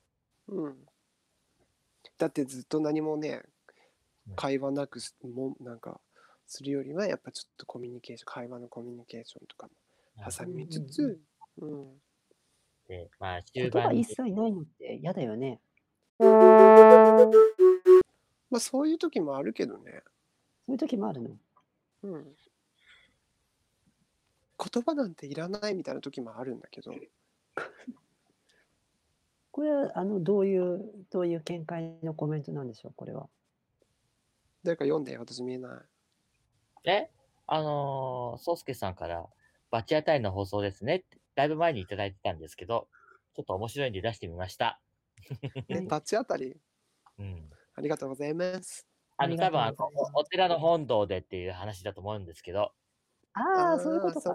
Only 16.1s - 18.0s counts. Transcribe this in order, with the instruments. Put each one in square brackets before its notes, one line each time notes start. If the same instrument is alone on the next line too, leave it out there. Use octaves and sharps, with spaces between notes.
[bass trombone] A3 [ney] G4
[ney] F#4
G4
A4
B4
A4
B4
A4
F#4
F#4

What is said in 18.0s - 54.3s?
まあそういう時もあるけどね。そういう時もあるの？うん。言葉なんていらないみたいな時もあるんだけど、これは、あの、どういう、どういう見解のコメントなんでしょう、これは。誰か読んで、私見えない。え？あのー、ソウスケさんから、バチ当たりの放送ですねって、だいぶ前にいただいてたんですけど、ちょっと面白いんで出してみました。え、 バチ当たり？うん。ありがとうございます。あの、多分あのお寺の本堂でっていう話だと思うんですけど、ああ、そういうことか。